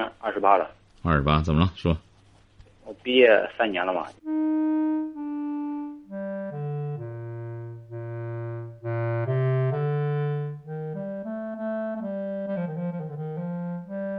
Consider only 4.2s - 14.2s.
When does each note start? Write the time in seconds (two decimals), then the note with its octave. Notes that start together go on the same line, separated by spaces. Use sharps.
4.24 D#4
5.15 D4
6.06 G3
6.52 D3
6.98 A#2
7.89 A#2
8.81 A#2
9.27 C3
9.72 D3
10.63 D#3
10.95 G3
11.25 A3
11.56 A3
11.96 A3
12.01 G3
12.47 G3
12.57 F3
12.67 D#3
12.77 F3
12.93 F3
13.00 D#3
13.09 D3
13.17 D#3
13.38 F3
13.84 G3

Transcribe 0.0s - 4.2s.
二十八了，二十八，怎么了？说，我毕业三年了嘛。